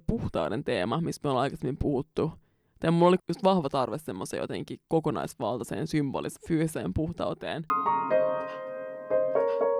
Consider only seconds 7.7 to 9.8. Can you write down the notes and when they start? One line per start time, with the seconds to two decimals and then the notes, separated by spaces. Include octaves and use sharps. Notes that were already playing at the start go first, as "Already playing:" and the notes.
Already playing: C6 D#6 F6
7.86 A#5 C#6
8.11 C5 D#5
9.10 C5 D#5
9.35 A#4 C#5
9.61 A#4 C#5